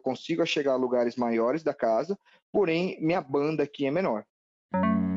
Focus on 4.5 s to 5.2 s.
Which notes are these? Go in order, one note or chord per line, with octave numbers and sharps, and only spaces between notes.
F#2 F#3
A3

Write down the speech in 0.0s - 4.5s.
consigo chegar a lugares maiores da casa, porém minha banda aqui é menor.